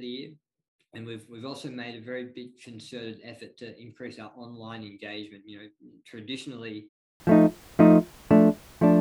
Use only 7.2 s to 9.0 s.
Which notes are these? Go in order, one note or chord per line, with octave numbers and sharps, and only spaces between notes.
F3 A3 D#4
F3 A3 D#4
F3 A3 D4
F3 A3 D4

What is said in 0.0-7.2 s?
the year. And we've, we've also made a very big concerted effort to increase our online engagement. You know, traditionally,